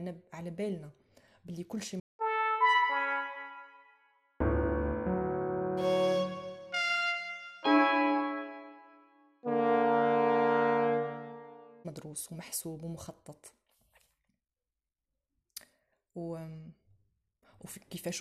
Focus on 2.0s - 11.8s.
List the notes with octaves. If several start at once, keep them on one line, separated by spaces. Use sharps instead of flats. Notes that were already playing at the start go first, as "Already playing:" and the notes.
A4
B5
C#4
G1 D2 A2
F#3
C#5
F5
D4 E4 G#4 C#5 G#5
D3 A#3